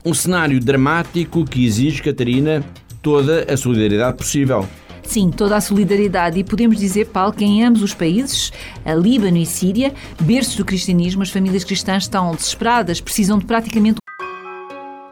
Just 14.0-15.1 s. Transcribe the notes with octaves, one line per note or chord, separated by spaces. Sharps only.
D#6 G6 B6
F#3 B5 C#6 D6 G6 D#7
G#5 E6
C#4